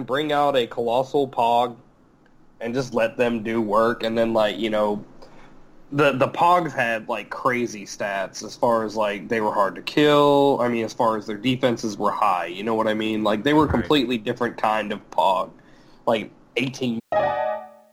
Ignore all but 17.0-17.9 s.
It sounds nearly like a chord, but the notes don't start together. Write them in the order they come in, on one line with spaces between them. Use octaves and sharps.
D#5 G#5 D5 F#5 A5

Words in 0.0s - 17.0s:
bring out a colossal pog and just let them do work and then like, you know, the the pogs had like crazy stats as far as like they were hard to kill. I mean, as far as their defenses were high, you know what I mean? Like they were Right. completely different kind of pog. Like 18